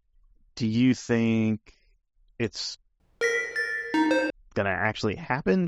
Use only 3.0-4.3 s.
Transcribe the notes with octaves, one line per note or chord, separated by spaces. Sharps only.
A#4 A#6 B6
A6
D#4
C5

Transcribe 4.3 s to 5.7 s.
gonna actually happen?